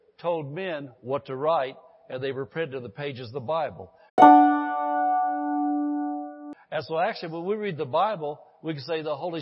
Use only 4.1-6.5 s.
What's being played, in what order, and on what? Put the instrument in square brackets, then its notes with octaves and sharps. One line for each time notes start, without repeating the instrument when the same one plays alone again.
[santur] D4 F#5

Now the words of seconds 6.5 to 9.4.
And so actually when we read the Bible, we can say the Holy